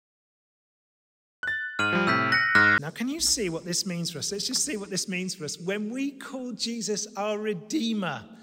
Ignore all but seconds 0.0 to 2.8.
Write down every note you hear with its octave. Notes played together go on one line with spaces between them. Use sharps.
F#6 A6
G#2 F6 D#7 F#7
F3 G3
A2 C3 E6 G6 B6
F#6 A#6 C#7
G#2 F6 F#6 A#6